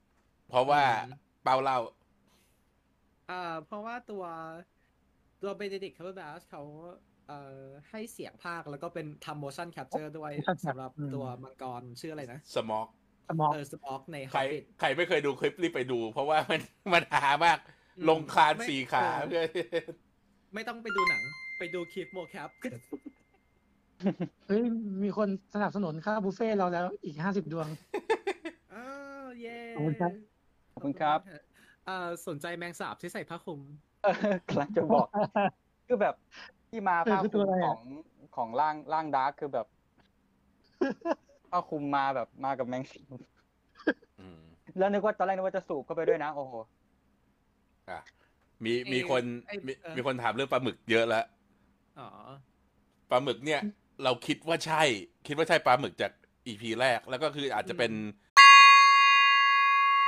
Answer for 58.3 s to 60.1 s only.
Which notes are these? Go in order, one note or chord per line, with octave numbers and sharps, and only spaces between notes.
C#6 G#6 B6 C7 F7